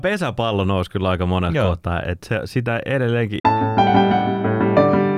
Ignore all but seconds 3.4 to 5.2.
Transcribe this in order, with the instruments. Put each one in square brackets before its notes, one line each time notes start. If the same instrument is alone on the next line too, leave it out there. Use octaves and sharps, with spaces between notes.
[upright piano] A2 A5
A2
G3 G5
F#5
G3 G5
G3 F#5
G3
A2
G3
D3 D5
G3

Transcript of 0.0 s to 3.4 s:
pesäpallo nousi kyllä aika monessa Joo. kohtaa, että se, sitä edelleenkin